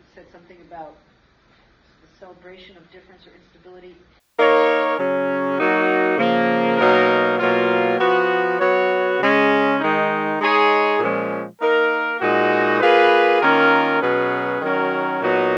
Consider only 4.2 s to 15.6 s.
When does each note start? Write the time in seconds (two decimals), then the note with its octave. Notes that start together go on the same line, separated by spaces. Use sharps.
4.38 A#3 D#4 A#4 C#5
4.97 C#3 F#3 C#4
5.58 F#3 A#3 D#4 F#4
6.18 C#3 F3 A#3
6.78 B2 F#3 A#3 D#4 A#4
7.38 B2 F#3 A#3 F4
7.99 F3 B3 F#4
8.59 F#3 B3 F#4 C#5
9.19 C#3 G#3 C#4
9.80 D#3 G#3 D#4
10.40 G#3 D#4 G#4 C#5
10.99 A#2 F3 G#3 C#4
11.61 A#3 D#4 A#4
12.20 A#2 G#3 D#4 F#4
12.80 A#3 F4 G#4 B4
13.41 D#3 A#3 C#4 F4 A#4
14.01 B2 F#3 C#4 G#4 B4
14.61 D#3 F#3 C#4 F#4 A#4
15.21 A#2 F#3 B3 D#4 F#4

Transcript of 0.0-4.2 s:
said something about the celebration of difference or instability.